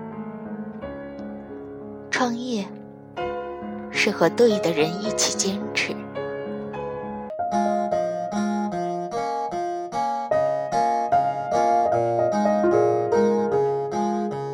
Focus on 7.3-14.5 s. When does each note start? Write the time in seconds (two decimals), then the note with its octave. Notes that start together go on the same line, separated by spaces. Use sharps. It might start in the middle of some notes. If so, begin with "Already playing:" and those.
Already playing: D#5
7.39 F5
7.52 G#3 F4
7.66 D#5
7.92 F3 D#5
8.32 G#3 F4
8.72 F3
9.12 A#3
9.17 C#4
9.52 F3
9.92 A#3 C#4
10.31 C#3 D#5
10.72 A#3 C#4 F4
11.12 C#3 F5
11.52 A#3 C#4 F4 D#5
11.85 D#5
11.92 A#2 F5
12.19 D#5
12.32 G#3 D#4
12.45 D#5
12.64 F4
12.71 A#2 G#4
13.12 G#3 D#4 A#4
13.52 C#3 G#4
13.92 F3 G#3
14.31 C#3